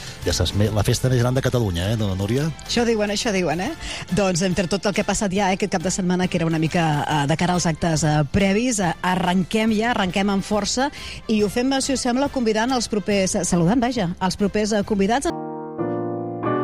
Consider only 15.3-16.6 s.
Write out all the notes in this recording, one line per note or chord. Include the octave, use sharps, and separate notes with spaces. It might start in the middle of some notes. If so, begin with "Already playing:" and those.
Already playing: D#3 A#3 F4
A#2 F3 B3 D4 F4
B2 G#3 D4